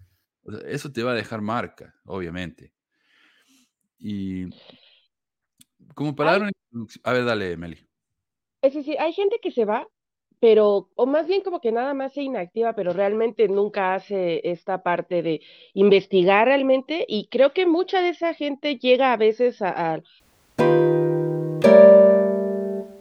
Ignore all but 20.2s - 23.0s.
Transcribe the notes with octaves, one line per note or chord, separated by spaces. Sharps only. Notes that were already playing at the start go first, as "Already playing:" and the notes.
D#3 F4 G4 B4
G3 A3 G4 A#4 C#5 D5